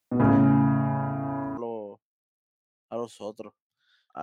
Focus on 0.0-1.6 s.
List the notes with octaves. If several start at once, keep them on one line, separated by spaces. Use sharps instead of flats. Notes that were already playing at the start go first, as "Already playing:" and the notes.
B2
A2 C#3